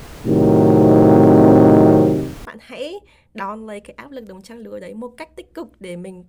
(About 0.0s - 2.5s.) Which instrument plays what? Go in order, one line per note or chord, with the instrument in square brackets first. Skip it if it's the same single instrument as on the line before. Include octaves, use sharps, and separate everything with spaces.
[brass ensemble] A2 C3 D#3 F#3 C4 D#4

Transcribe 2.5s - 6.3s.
Bạn hãy đón lấy cái áp lực đồng trang lứa đấy một cách tích cực để mình